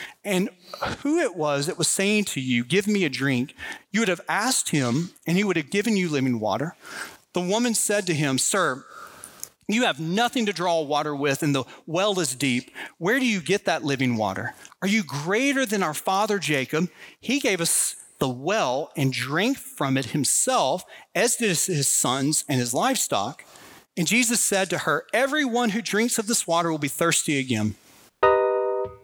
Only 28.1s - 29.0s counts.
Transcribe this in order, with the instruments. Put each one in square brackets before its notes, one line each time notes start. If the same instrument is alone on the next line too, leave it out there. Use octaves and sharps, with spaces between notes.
[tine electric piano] G4 B4 D#5 A#5 D#6